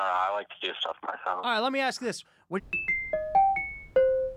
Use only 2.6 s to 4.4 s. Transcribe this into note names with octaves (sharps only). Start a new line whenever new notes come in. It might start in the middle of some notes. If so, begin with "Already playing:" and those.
E7
C7
D#5
G5
C#7
C5